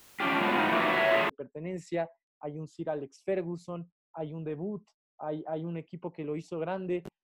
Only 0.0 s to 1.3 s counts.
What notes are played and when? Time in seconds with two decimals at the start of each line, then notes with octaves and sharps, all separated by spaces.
0.20 C#4 D4 F4 G4
0.41 G#3 B3 F4 F#4 C5
0.57 A2 A3 D#4
0.72 F#4 G4 A#4 B4 C#5 E5
0.90 C#5 E5
1.11 F4 G#4 A4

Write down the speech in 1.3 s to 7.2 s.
pertenencia, hay un Sir Alex Ferguson, hay un debut, hay, hay un equipo que lo hizo grande,